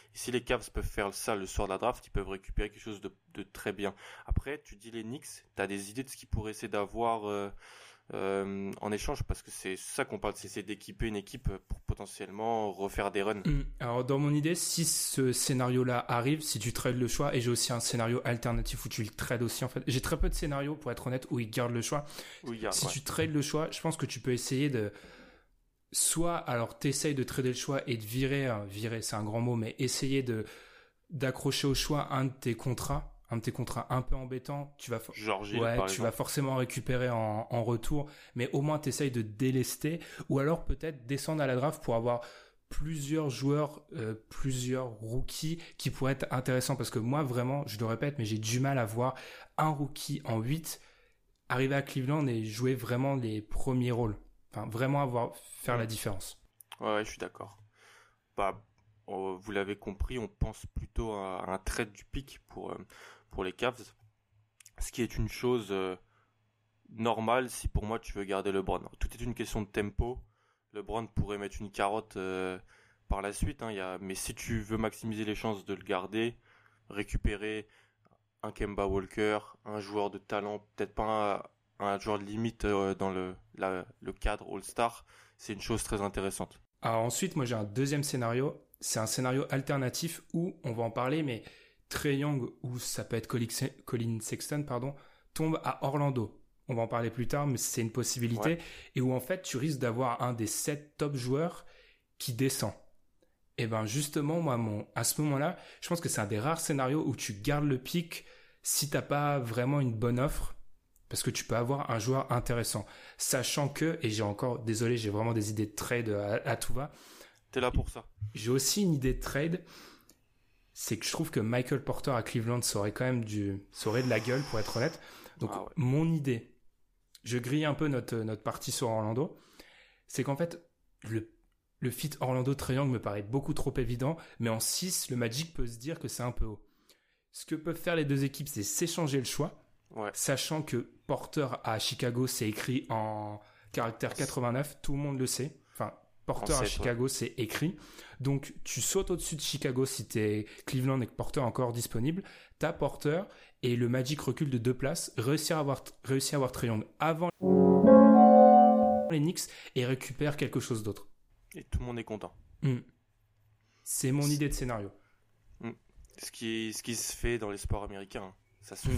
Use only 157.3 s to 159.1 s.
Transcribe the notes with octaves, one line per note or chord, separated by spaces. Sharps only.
G2 C#3 F#3
A3 C#4 C5
C4 D5 F#5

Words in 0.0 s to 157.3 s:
Et si les Cavs peuvent faire ça le soir de la draft, ils peuvent récupérer quelque chose de, de très bien. Après, tu dis les Knicks, tu as des idées de ce qu'ils pourraient essayer d'avoir euh, euh, en échange parce que c'est ça qu'on parle, c'est d'équiper une équipe pour potentiellement refaire des runs. Mm. Alors dans mon idée, si ce scénario-là arrive, si tu trades le choix, et j'ai aussi un scénario alternatif où tu le trades aussi en fait. J'ai très peu de scénarios pour être honnête où ils gardent le choix. si tu trades le choix, je pense que tu peux essayer de soit alors t'essayes de trader le choix et de virer, hein, virer c'est un grand mot, mais essayer de d'accrocher au choix un de tes contrats un de tes contrats un peu embêtants, tu vas ouais, tu vas forcément récupérer en, en retour, mais au moins t'essayes de délester ou alors peut-être descendre à la draft pour avoir plusieurs joueurs, euh, plusieurs rookies qui pourraient être intéressants parce que moi vraiment, je le répète, mais j'ai du mal à voir un rookie en 8 arriver à Cleveland et jouer vraiment les premiers rôles. Enfin, vraiment avoir faire la différence. Ouais, je suis d'accord. Bah, oh, vous l'avez compris, on pense plutôt à un trade du pic pour euh, pour les Cavs, ce qui est une chose euh, normale si pour moi tu veux garder LeBron. Tout est une question de tempo. LeBron pourrait mettre une carotte euh, par la suite. Hein. Mais si tu veux maximiser les chances de le garder, récupérer un Kemba Walker, un joueur de talent, peut-être pas un, joueur de limite euh, dans le cadre All-Star, c'est une chose très intéressante. Alors ensuite, moi j'ai un deuxième scénario. C'est un scénario alternatif où on va en parler, mais Trey Young ou ça peut être Colin Sexton, pardon, tombe à Orlando. On va en parler plus tard, mais c'est une possibilité. Et où en fait, tu risques d'avoir un des sept top joueurs qui descend. Et ben justement, moi, mon, à ce moment-là, je pense que c'est un des rares scénarios où tu gardes le pic si t'as pas vraiment une bonne offre, parce que tu peux avoir un joueur intéressant, sachant que, et j'ai encore, désolé, j'ai vraiment des idées de trade à, à tout va. T'es là pour ça. J'ai aussi une idée de trade c'est que je trouve que Michael Porter à Cleveland saurait quand même du, saurait de la gueule pour être honnête. Donc ah mon idée, je grille un peu notre notre partie sur Orlando, c'est qu'en fait le le fit Orlando Triangle me paraît beaucoup trop évident, mais en 6, le Magic peut se dire que c'est un peu haut. Ce que peuvent faire les deux équipes, c'est s'échanger le choix, ouais. sachant que Porter à Chicago, c'est écrit en caractère 89, tout le monde le sait. Porter à Chicago, c'est écrit. Donc, tu sautes au-dessus de Chicago si t'es Cleveland et que Porter est encore disponible. T'as Porter et le Magic recule de deux places, réussir à avoir, réussir à avoir Triangle avant